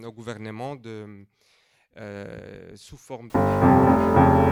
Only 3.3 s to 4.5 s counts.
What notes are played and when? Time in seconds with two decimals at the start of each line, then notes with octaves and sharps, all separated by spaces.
3.34 G1
3.61 F2 C3 G3
3.87 F1
4.14 F2 C#3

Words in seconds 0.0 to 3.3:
au gouvernement de, sous forme